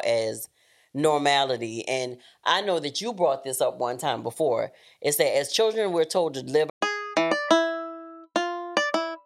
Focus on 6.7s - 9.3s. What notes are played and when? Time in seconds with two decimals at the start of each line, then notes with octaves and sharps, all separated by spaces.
6.82 G#4
7.17 E3
7.31 D5
7.51 E4
8.36 F4
8.77 D5
8.94 E4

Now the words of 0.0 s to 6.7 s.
as normality and i know that you brought this up one time before it's that as children we're told to live